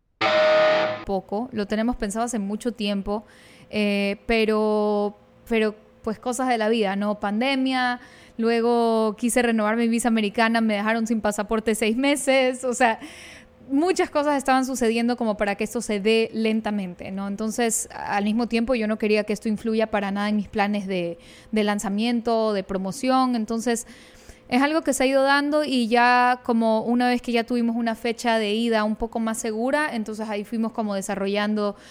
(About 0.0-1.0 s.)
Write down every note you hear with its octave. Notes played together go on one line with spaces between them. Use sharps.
A2 D#5